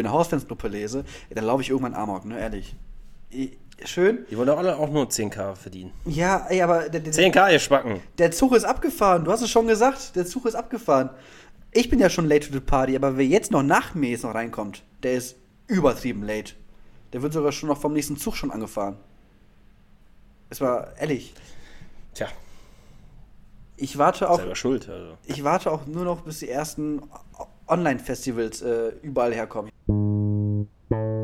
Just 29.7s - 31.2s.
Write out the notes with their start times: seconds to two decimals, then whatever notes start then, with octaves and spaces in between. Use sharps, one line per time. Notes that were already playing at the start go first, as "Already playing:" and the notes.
29.89 G#2
30.91 A2